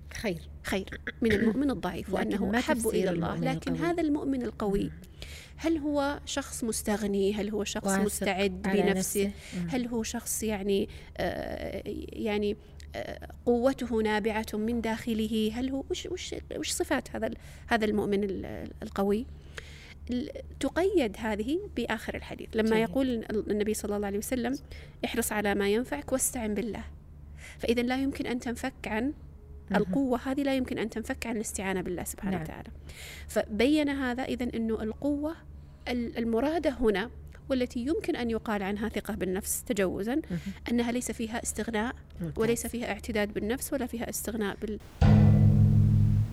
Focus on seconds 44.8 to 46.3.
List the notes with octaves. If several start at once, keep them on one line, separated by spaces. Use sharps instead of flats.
D1 G1 G#2 A3